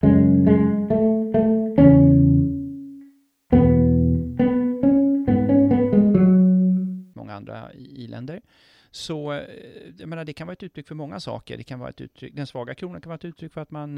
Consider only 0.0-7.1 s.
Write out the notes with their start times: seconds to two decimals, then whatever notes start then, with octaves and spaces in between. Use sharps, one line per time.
0.03 F#2 C#3 G#3
0.47 G#3
0.90 A3
1.34 A3
1.78 E2 C#3 C#4
3.52 E2 B2 B3
4.39 B3
4.83 C#4
5.27 G#2 B3
5.49 C#4
5.71 B3
5.93 G#3
6.14 F#3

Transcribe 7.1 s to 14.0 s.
många andra i-länder, så eh, jag menar, det kan vara ett uttryck för många saker. Det kan vara ett uttryck, den svaga kronan kan vara ett uttryck för att man